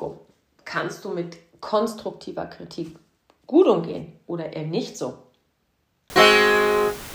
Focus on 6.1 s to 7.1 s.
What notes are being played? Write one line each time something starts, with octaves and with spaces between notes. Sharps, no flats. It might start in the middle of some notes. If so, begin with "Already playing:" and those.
G#3 C4 F#4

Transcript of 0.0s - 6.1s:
um? Kannst du mit konstruktiver Kritik gut umgehen oder eher nicht so?